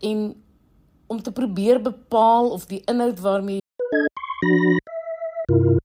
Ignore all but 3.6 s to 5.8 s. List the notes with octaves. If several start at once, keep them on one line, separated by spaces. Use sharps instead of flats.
B4
D4 A4 D#5 G#6
C6 C#6
F3 D4 F#4 B5 A#6
E5
G2 C3 E4 F4 A#4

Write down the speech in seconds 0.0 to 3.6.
en om te probeer bepaal of die inhoud waarmee